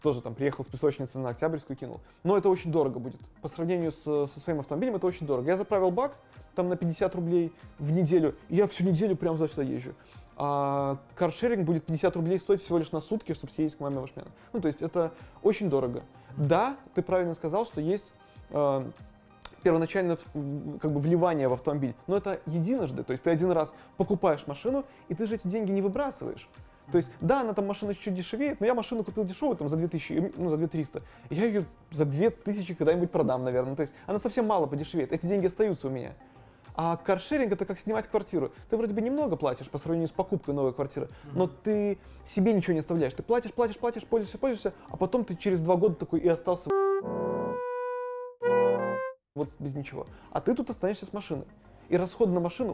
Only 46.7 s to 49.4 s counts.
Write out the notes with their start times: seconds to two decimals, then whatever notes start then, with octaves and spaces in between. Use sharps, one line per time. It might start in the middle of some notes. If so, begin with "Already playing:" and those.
Already playing: G4
47.02 E2 B2 F#3 A3 B4
48.42 A#2 G3 B4
48.78 C5